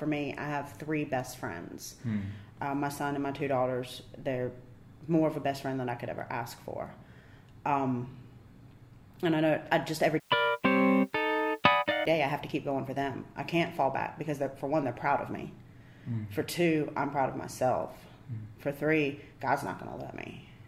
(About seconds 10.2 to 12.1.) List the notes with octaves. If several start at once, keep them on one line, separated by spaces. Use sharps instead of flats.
A#4 D5 B5
G3 C4 G4 C5 C#5
D#4 A4
D5 F#5 G#5 B5 D#6
D#4 D5 D#5 F5 F#5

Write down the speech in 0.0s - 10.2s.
for me, I have three best friends. Hmm. Uh, my son and my two daughters, they're more of a best friend than I could ever ask for. Um, and I know I just every